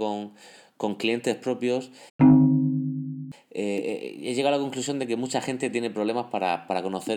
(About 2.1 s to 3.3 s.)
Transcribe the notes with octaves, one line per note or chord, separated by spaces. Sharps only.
D3 D#3 C4 D#4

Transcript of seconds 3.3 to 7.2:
eh, he llegado a la conclusión de que mucha gente tiene problemas para, para conocer